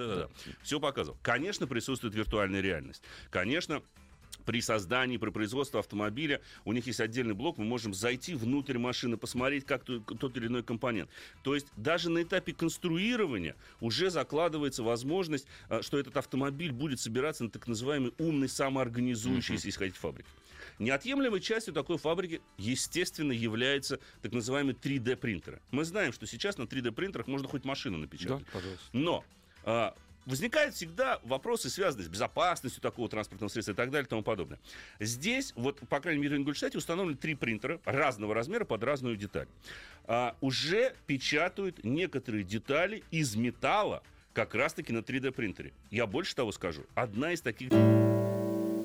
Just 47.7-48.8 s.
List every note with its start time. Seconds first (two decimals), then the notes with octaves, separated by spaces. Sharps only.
47.71 A2 G3 E4